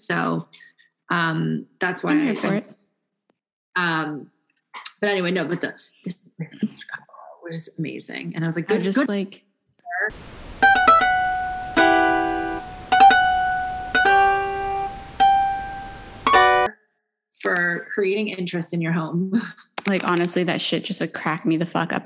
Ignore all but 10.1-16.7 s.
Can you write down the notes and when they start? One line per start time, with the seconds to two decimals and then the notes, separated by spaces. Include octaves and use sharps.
10.62 G5
10.75 F#5
10.88 E5
11.01 F#5
11.77 E4 G4 B4 F#5
12.92 F#5
13.00 G5
13.10 F#5
13.95 F#5
14.05 G4 C#5 G5
15.20 G5
16.27 C#6
16.33 F#4 B4 D5 D6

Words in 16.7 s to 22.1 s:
for creating interest in your home. like honestly, that shit just like cracked me the fuck up.